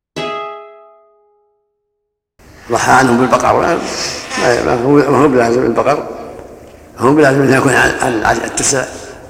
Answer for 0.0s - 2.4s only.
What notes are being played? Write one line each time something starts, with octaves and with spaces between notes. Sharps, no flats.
G#4 E5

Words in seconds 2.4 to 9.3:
ضحى عنهم بالبقر. ما ما هو ما هو بلازم البقر هو بلازم انه يكون عن عن التسع.